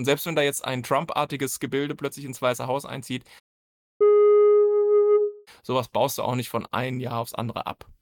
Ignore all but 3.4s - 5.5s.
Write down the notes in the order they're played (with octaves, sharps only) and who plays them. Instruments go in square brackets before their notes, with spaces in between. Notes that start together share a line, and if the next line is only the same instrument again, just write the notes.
[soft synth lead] G#4